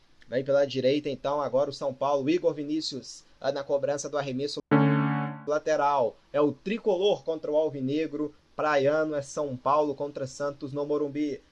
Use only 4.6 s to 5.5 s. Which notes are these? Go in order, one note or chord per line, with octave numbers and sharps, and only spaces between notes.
D3 A3 C#4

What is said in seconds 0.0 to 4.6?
Vem pela direita então agora o São Paulo, Igor Vinícius uh, na cobrança do arremesso